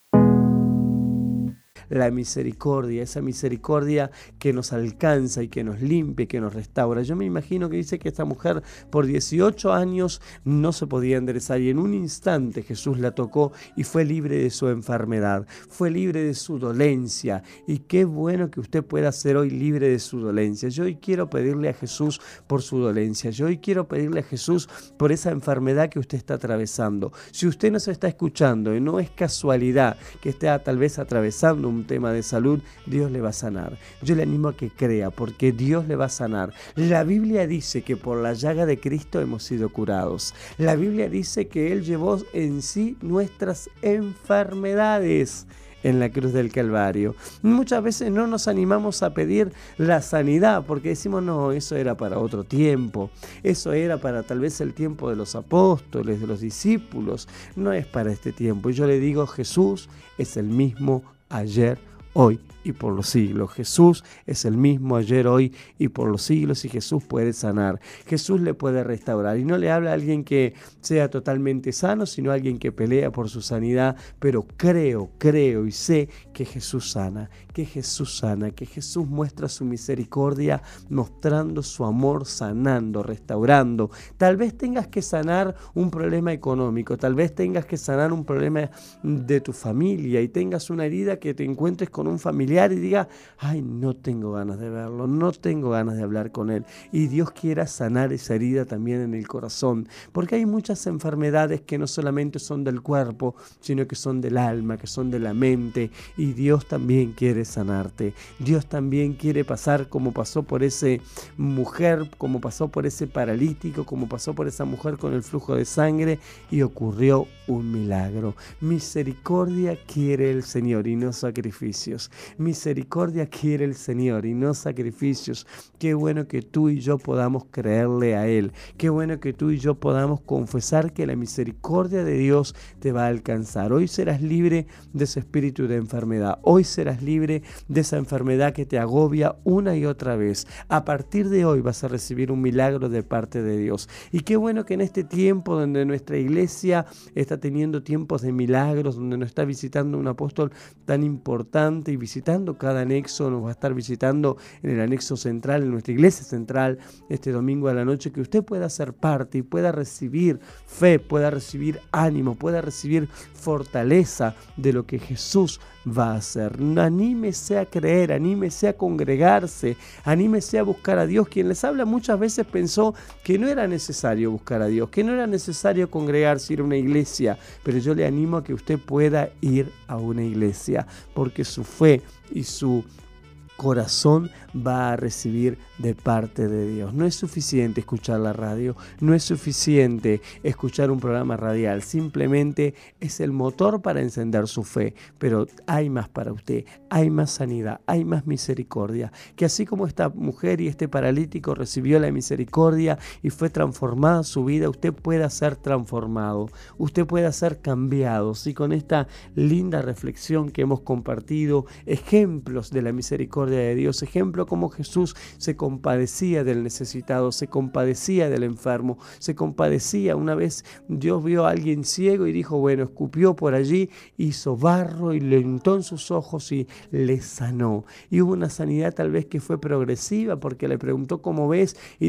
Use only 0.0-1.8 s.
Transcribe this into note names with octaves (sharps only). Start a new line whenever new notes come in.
E2 B2 G#3 B3